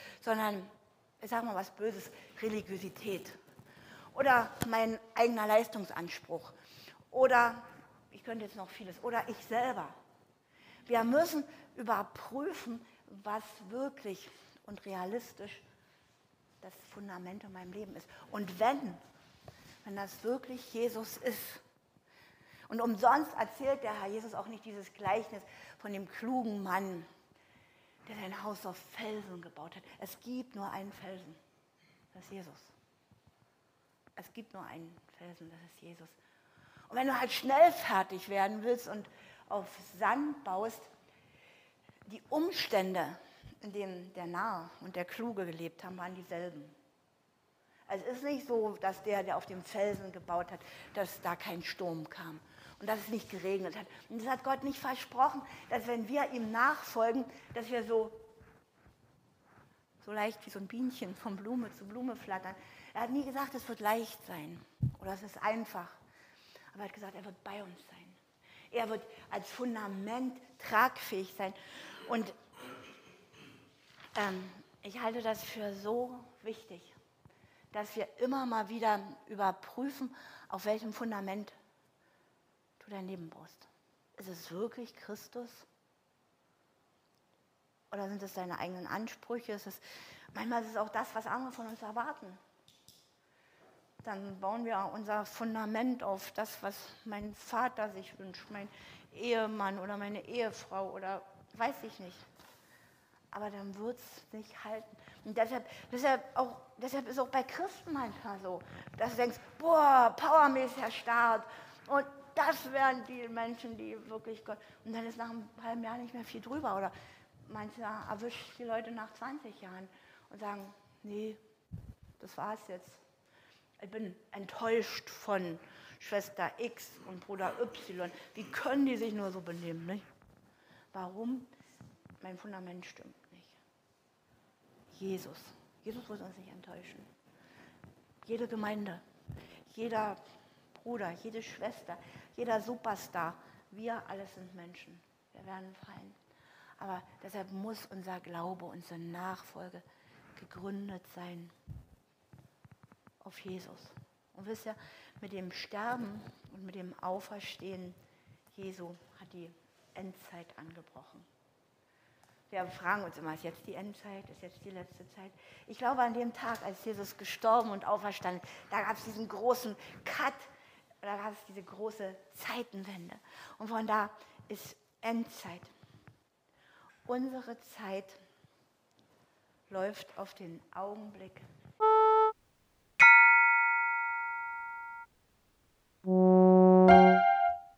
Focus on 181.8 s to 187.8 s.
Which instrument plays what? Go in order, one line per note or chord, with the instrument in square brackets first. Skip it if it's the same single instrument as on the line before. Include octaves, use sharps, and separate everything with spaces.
[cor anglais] A4
[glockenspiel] A#5 F6 B6 C#7 D#7
[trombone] F#3
[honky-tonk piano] F5 G5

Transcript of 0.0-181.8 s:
sondern, ich sage mal was Böses, Religiosität oder mein eigener Leistungsanspruch oder, ich könnte jetzt noch vieles, oder ich selber. Wir müssen überprüfen, was wirklich und realistisch das Fundament in meinem Leben ist. Und wenn wenn das wirklich Jesus ist. Und umsonst erzählt der Herr Jesus auch nicht dieses Gleichnis von dem klugen Mann, der sein Haus auf Felsen gebaut hat. Es gibt nur einen Felsen, das ist Jesus. Es gibt nur einen Felsen, das ist Jesus. Und wenn du halt schnell fertig werden willst und auf Sand baust, die Umstände, in denen der Narr und der Kluge gelebt haben, waren dieselben. Also es ist nicht so, dass der, der auf dem Felsen gebaut hat, dass da kein Sturm kam und dass es nicht geregnet hat. Und das hat Gott nicht versprochen, dass wenn wir ihm nachfolgen, dass wir so, so leicht wie so ein Bienchen von Blume zu Blume flattern. Er hat nie gesagt, es wird leicht sein oder es ist einfach. Aber er hat gesagt, er wird bei uns sein. Er wird als Fundament tragfähig sein. Und ähm, ich halte das für so wichtig dass wir immer mal wieder überprüfen, auf welchem Fundament dein Leben baust. Ist es wirklich Christus? Oder sind es deine eigenen Ansprüche? Ist es, manchmal ist es auch das, was andere von uns erwarten. Dann bauen wir unser Fundament auf das, was mein Vater sich wünscht, mein Ehemann oder meine Ehefrau oder weiß ich nicht. Aber dann wird es nicht halten. Und deshalb, deshalb, auch, deshalb ist auch bei Christen manchmal so, dass du denkst, boah, powermäßiger Start. Und das wären die Menschen, die wirklich Gott. Und dann ist nach einem halben Jahr nicht mehr viel drüber. Oder manche erwischt die Leute nach 20 Jahren und sagen, nee, das war's jetzt. Ich bin enttäuscht von Schwester X und Bruder Y. Wie können die sich nur so benehmen? Nicht? Warum? Mein Fundament stimmt nicht. Jesus. Jesus wird uns nicht enttäuschen. Jede Gemeinde, jeder Bruder, jede Schwester, jeder Superstar, wir alles sind Menschen. Wir werden fallen. Aber deshalb muss unser Glaube, unsere Nachfolge gegründet sein auf Jesus. Und wisst ihr, mit dem Sterben und mit dem Auferstehen Jesu hat die Endzeit angebrochen. Wir fragen uns immer, ist jetzt die Endzeit, ist jetzt die letzte Zeit? Ich glaube, an dem Tag, als Jesus gestorben und auferstanden, da gab es diesen großen Cut, da gab es diese große Zeitenwende. Und von da ist Endzeit. Unsere Zeit läuft auf den Augenblick